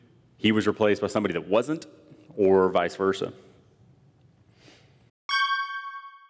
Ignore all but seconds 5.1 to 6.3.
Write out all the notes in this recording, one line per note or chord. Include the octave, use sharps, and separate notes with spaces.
C#6 G6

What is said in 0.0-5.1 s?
he was replaced by somebody that wasn't, or vice versa.